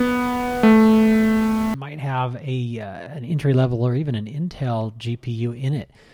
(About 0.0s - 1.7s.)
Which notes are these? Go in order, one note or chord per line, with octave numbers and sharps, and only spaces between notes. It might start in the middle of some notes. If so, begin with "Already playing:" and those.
Already playing: B3
A3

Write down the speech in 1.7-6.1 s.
might have a uh, an entry level or even an Intel GPU in it,